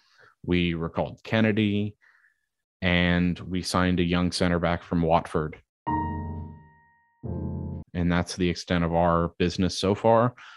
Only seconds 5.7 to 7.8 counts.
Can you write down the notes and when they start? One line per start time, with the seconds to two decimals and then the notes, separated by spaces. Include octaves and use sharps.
5.87 F1 D#2 D#3 G#3 A#5
7.23 F1 D#2 C#3 F3 G#3